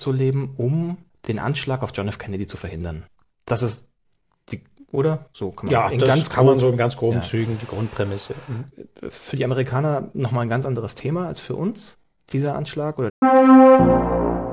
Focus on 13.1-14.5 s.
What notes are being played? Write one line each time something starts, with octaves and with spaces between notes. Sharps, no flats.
C4
A#1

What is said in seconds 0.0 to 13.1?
zu leben, um den Anschlag auf John F. Kennedy zu verhindern. Das ist oder? So kann man Ja, in das ganz kann man grob- so in ganz groben Ja. Zügen, die Grundprämisse. Mhm. für die Amerikaner nochmal ein ganz anderes Thema als für uns, dieser Anschlag oder